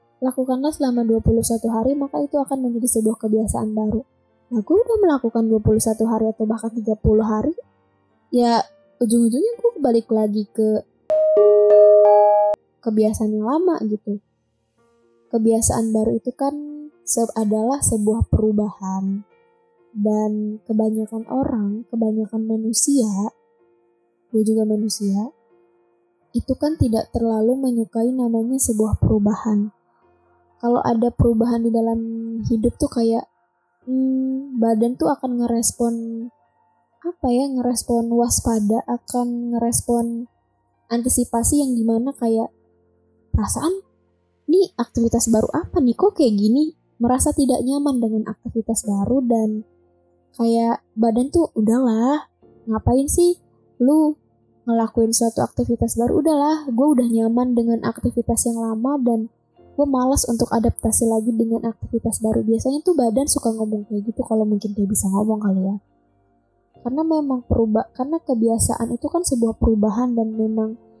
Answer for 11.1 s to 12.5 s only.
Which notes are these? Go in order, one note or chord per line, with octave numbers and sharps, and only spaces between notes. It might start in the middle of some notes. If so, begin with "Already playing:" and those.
Already playing: D#5
G#4
D#5
G#5